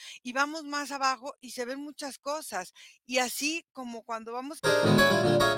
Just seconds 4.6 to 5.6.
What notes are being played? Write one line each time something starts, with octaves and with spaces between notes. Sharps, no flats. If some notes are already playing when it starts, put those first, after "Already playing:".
D4 D#4 G4 G#4 A#4 C5
D2 A2 D#3 G#3 B3
C#5 E5 F#5 G#5 B5 D6
G3 E4 F4
A#2 D3 G3
F4 G#4 C#5 E5 A#5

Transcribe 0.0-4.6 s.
y vamos más abajo y se ven muchas cosas. Y así como cuando vamos